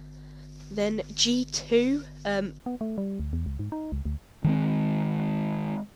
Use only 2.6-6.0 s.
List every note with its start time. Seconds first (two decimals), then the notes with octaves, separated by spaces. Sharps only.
2.66 B3
2.81 A3
2.98 G3
3.20 D2
3.33 E2
3.46 C#2
3.59 G#2
3.72 D#4
3.92 C#2
4.05 D2
4.44 D#3 G#3 C4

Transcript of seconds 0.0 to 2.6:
Then G2 um,